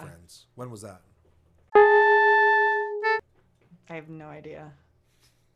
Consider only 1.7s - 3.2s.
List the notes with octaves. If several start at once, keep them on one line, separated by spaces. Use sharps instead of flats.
G#4 A5
A4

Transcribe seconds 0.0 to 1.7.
friends. When was that?